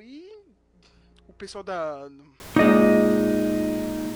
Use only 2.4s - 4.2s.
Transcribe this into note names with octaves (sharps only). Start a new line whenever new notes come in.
A#2 G#3 D#4 D#5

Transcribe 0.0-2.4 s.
E o pessoal da,